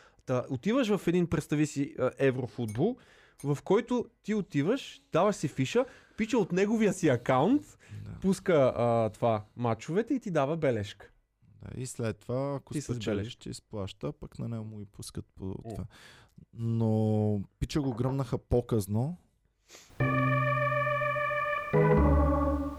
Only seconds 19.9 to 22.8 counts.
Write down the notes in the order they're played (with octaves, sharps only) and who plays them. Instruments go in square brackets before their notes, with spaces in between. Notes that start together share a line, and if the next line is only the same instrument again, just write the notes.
[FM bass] C3 [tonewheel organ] D5
[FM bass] D#3 [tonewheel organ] G#3 B4
[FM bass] D2 [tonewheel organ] C#4 D4